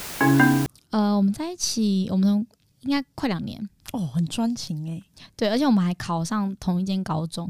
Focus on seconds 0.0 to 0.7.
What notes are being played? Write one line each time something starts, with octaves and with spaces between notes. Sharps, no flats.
C#3 C#4 E4
B3 D#4